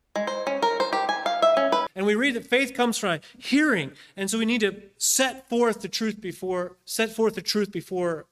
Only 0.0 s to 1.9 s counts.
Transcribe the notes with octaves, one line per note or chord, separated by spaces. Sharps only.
G#3
C5
C#4
A#4
C5
G4
G#5
F5
E5
C#4
B4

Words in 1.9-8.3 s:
And we read that faith comes from hearing. And so we need to set forth the truth before, set forth the truth before